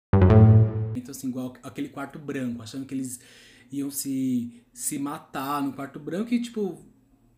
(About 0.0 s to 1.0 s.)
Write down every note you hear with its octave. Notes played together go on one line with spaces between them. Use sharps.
G2
F#2
A2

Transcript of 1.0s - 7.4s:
Então, assim, igual aquele quarto branco, achando que eles iam se, se matar no quarto branco e, tipo,